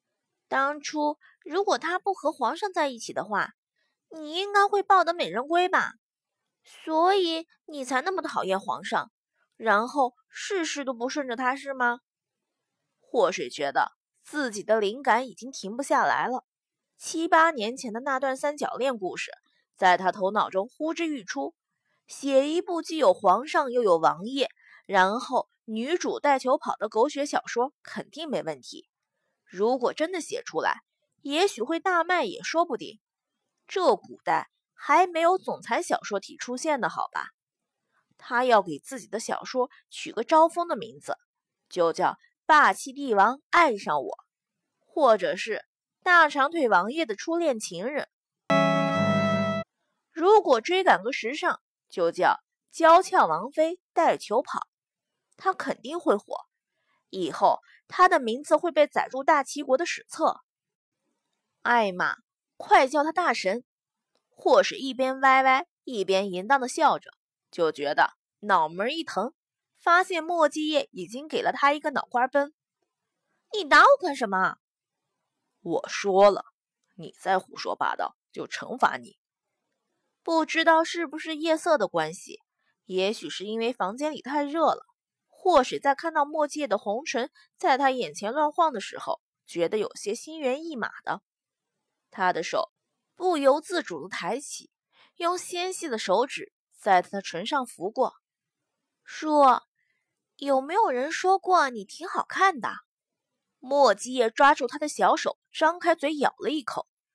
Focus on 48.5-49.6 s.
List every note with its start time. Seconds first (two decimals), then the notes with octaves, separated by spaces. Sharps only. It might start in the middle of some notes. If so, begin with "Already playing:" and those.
Already playing: E3 G3 C#4 E5
48.92 G#2 D#3 G3 E5